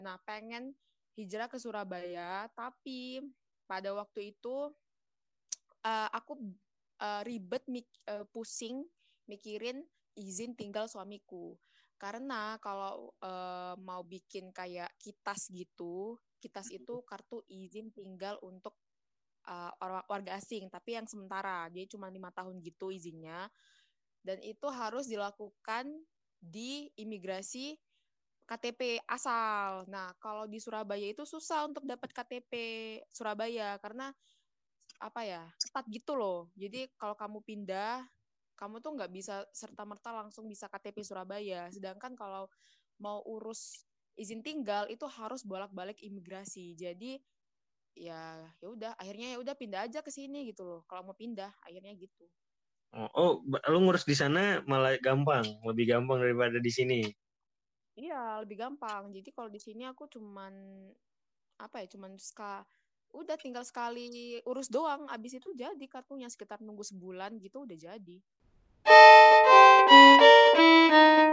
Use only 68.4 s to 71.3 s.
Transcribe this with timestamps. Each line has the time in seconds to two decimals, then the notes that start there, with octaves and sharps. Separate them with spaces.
68.88 A4 D#5
69.46 G4 C5
69.89 C#4 B5
70.21 A#4 D5
70.55 E4
70.91 D#4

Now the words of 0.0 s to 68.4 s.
Nah pengen hijrah ke Surabaya, tapi pada waktu itu eh, aku eh, ribet mik- eh, pusing mikirin izin tinggal suamiku. Karena kalau uh, mau bikin kayak kitas gitu, kitas itu kartu izin tinggal untuk uh, warga asing, tapi yang sementara, jadi cuma lima tahun gitu izinnya. Dan itu harus dilakukan di imigrasi KTP asal. Nah, kalau di Surabaya itu susah untuk dapat KTP Surabaya karena apa ya ketat gitu loh. Jadi kalau kamu pindah, kamu tuh nggak bisa serta merta langsung bisa KTP Surabaya. Sedangkan kalau mau urus izin tinggal itu harus bolak-balik imigrasi. Jadi ya ya udah akhirnya ya udah pindah aja ke sini gitu loh. Kalau mau pindah akhirnya gitu. Oh, oh, lu ngurus di sana malah gampang, lebih gampang daripada di sini. Iya, lebih gampang. Jadi kalau di sini aku cuman apa ya, cuman ska udah tinggal sekali urus doang, abis itu jadi kartunya sekitar nunggu sebulan gitu udah jadi.